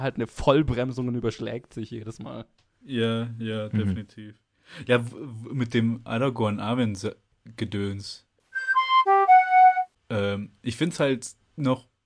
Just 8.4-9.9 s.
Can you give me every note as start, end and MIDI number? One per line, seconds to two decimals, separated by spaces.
8.53 8.73 91
8.74 8.99 84
9.05 9.23 67
9.27 9.77 78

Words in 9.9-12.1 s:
Ähm, ich finde es halt noch,